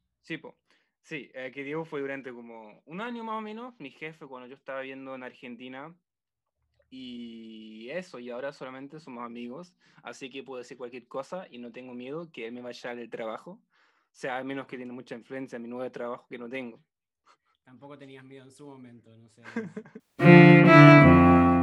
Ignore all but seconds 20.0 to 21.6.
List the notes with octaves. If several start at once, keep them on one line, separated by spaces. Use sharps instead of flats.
D3 F3
D3 E4
F2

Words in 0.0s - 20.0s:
sí, po. sí, eh, que Diego fue durante como un año más o menos mi jefe cuando yo estaba viviendo en Argentina. Y eso, y ahora solamente somos amigos, así que puedo decir cualquier cosa y no tengo miedo que él me vaya del trabajo. O sea, al menos que tiene mucha influencia en mi nuevo trabajo que no tengo. Tampoco tenías miedo en su momento, no sé.